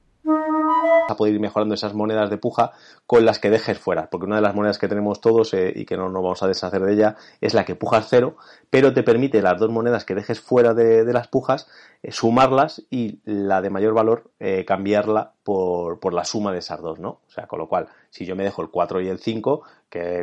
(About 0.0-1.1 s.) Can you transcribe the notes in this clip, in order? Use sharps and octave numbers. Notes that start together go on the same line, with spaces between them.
D#4
D#4
B5
E5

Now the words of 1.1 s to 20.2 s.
a poder ir mejorando esas monedas de puja con las que dejes fuera, porque una de las monedas que tenemos todos eh, y que no nos vamos a deshacer de ella es la que pujas cero, pero te permite las dos monedas que dejes fuera de, las pujas sumarlas y la de mayor valor eh, cambiarla por, por, la suma de esas dos, ¿no? O sea, con lo cual, si yo me dejo el 4 y el 5, que